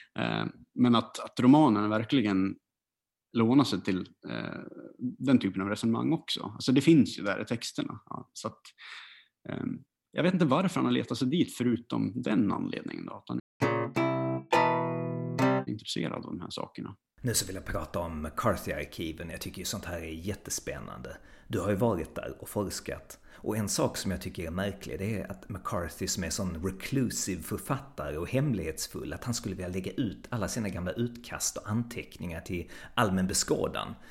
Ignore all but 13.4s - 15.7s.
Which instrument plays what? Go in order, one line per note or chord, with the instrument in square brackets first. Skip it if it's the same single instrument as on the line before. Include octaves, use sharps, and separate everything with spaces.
[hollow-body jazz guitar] A#2 C#3
C2 E4
B2 E3 A#4 B4 A5
C3 G3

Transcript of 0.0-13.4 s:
Eh, men att, att romanen verkligen låna sig till eh, den typen av resonemang också. Alltså det finns ju där i texterna. Ja, så att, eh, jag vet inte varför han har letat sig dit förutom den anledningen, då, att han